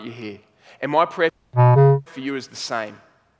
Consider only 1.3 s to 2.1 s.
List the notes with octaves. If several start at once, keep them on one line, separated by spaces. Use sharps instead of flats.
B2
C#3